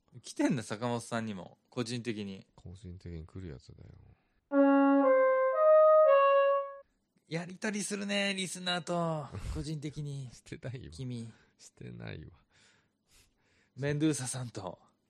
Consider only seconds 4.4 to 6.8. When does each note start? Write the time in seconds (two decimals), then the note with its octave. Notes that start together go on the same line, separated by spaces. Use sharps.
4.53 C#4
5.03 C5
5.54 D#5
6.06 C#5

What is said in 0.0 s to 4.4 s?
来てんだ、坂本さんにも。個人的に。個人的に来るやつだよ。